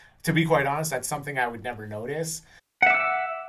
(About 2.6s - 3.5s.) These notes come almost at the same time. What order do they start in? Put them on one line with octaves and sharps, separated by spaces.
F#5 E5 D6 E6